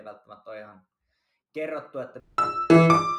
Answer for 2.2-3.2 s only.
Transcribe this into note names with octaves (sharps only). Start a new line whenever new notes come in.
E6
E3
D6